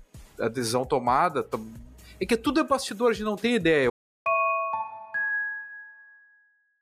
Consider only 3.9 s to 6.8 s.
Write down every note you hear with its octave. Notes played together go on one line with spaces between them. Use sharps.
E5 C#6 D#7
A5
G#6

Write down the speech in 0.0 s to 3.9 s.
a decisão tomada. É que tudo é bastidor, a gente não tem ideia.